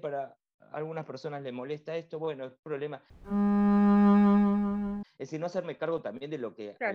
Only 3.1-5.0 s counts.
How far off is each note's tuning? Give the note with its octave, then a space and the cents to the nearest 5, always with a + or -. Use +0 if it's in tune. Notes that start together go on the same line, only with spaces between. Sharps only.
G#3 -35